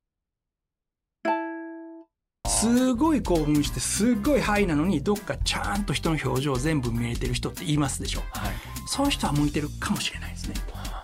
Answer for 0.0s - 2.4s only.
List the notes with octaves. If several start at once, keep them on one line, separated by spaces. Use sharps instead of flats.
E4 A5